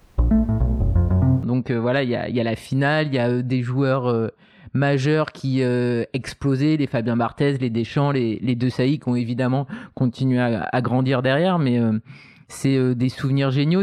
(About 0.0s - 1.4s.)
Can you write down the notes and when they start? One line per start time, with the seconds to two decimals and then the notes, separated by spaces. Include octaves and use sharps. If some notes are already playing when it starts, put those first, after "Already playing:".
0.18 A#1
0.31 A3
0.49 A2
0.60 B1
0.80 F#1
0.95 F2
1.10 F#2
1.22 C3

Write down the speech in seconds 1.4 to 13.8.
Donc voilà, il y a, y a, la finale, il y a des joueurs majeurs qui explosaient, les Fabien Barthez, les Deschamps, les, les deux Saïs qui ont évidemment continué à, à grandir derrière. Mais c'est euh, des souvenirs géniaux.